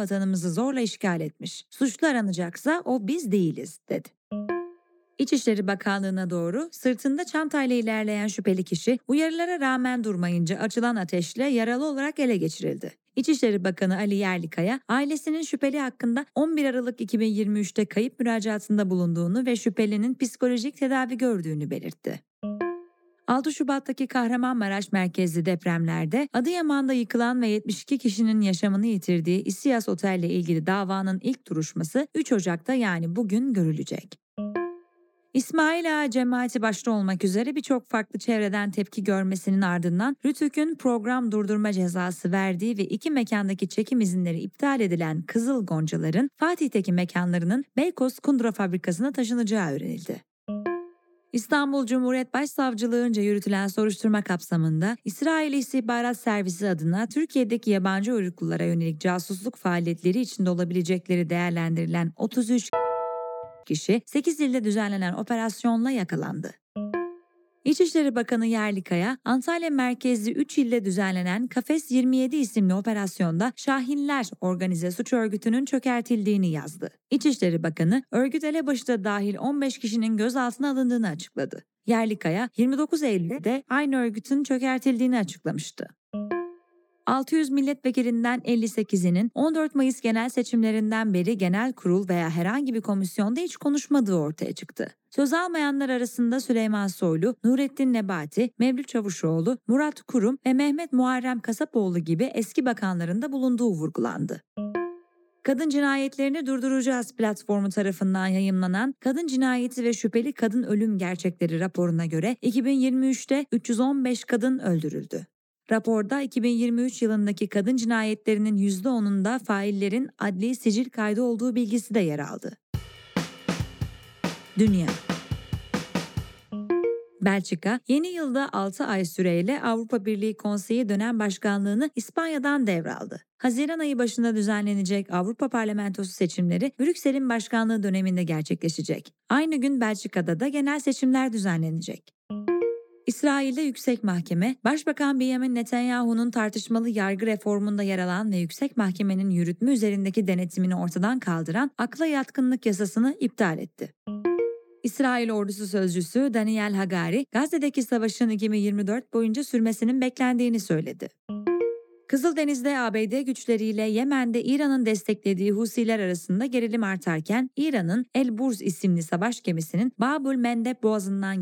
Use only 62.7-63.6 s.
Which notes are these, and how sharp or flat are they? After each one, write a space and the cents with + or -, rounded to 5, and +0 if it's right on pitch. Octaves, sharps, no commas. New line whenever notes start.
B4 -15 E5 +0 A5 +0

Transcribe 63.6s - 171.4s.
kişi 8 ilde düzenlenen operasyonla yakalandı. İçişleri Bakanı Yerlikaya, Antalya merkezli 3 ilde düzenlenen Kafes 27 isimli operasyonda Şahinler organize suç örgütünün çökertildiğini yazdı. İçişleri Bakanı, örgüt elebaşı da dahil 15 kişinin gözaltına alındığını açıkladı. Yerlikaya 29 Eylül'de aynı örgütün çökertildiğini açıklamıştı. 600 milletvekilinden 58'inin 14 Mayıs genel seçimlerinden beri genel kurul veya herhangi bir komisyonda hiç konuşmadığı ortaya çıktı. Söz almayanlar arasında Süleyman Soylu, Nurettin Nebati, Mevlüt Çavuşoğlu, Murat Kurum ve Mehmet Muharrem Kasapoğlu gibi eski bakanların da bulunduğu vurgulandı. Kadın Cinayetlerini Durduracağız platformu tarafından yayımlanan Kadın Cinayeti ve Şüpheli Kadın Ölüm Gerçekleri raporuna göre 2023'te 315 kadın öldürüldü. Raporda 2023 yılındaki kadın cinayetlerinin %10'unda faillerin adli sicil kaydı olduğu bilgisi de yer aldı. Dünya Belçika, yeni yılda 6 ay süreyle Avrupa Birliği Konseyi dönem başkanlığını İspanya'dan devraldı. Haziran ayı başında düzenlenecek Avrupa Parlamentosu seçimleri Brüksel'in başkanlığı döneminde gerçekleşecek. Aynı gün Belçika'da da genel seçimler düzenlenecek. İsrail'de Yüksek Mahkeme, Başbakan Benjamin Netanyahu'nun tartışmalı yargı reformunda yer alan ve Yüksek Mahkemenin yürütme üzerindeki denetimini ortadan kaldıran akla yatkınlık yasasını iptal etti. İsrail ordusu sözcüsü Daniel Hagari, Gazze'deki savaşın 2024 boyunca sürmesinin beklendiğini söyledi. Kızıldeniz'de ABD güçleriyle Yemen'de İran'ın desteklediği Husiler arasında gerilim artarken İran'ın El Burz isimli savaş gemisinin Babül Mendeb boğazından